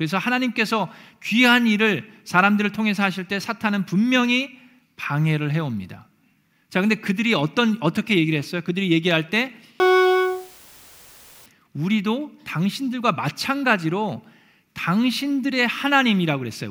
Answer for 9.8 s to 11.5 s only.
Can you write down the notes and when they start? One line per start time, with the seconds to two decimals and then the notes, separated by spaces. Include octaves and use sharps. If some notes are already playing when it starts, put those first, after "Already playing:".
Already playing: F#4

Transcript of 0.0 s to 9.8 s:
그래서 하나님께서 귀한 일을 사람들을 통해서 하실 때 사탄은 분명히 방해를 해옵니다. 자, 근데 그들이 어떤, 어떻게 얘기를 했어요? 그들이 얘기할 때